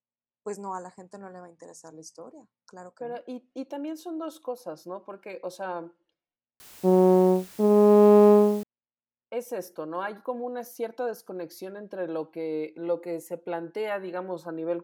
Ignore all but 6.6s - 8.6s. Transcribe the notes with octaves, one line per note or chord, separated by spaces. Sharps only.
F#3
G#3